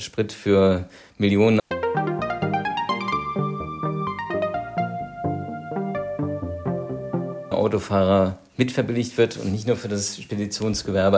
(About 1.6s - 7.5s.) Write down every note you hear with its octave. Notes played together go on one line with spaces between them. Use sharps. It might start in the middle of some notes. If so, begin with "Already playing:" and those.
F2 C5
A#4
D#3 G3 G4
F4
A#1 D#5
F5
G#2 D#3 G3 F5
G5
A#1 G#5
A#5
A#2 G3 C6
D6
C6
D2 D6
D3 G3
D#2
D#3 G3
G1 C6
A#5
G2 F3 D#5
D#5
A#1 F5
A#2 F3 F5
G1
G2 D3 F3
D#2
D#3 G3
G1 D5
G2 D3
F2
C3 F3
C2
C3 F3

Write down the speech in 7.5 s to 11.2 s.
Autofahrer mitverbilligt wird und nicht nur für das Speditionsgewerbe.